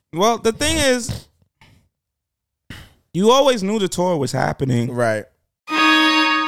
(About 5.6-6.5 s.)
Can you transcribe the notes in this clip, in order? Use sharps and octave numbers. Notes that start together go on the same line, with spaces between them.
D#4 C#5 D#6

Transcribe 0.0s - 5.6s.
Well, the thing is, you always knew the tour was happening. Right.